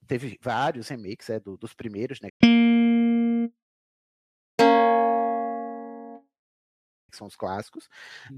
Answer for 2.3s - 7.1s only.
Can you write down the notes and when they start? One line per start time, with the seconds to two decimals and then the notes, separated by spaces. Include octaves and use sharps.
2.43 A#3
4.59 A#3 C#4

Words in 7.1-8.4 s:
Que são os clássicos. Uhum.